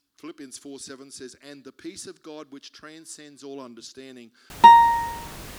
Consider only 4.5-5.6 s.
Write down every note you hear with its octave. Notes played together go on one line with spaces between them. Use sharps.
A#5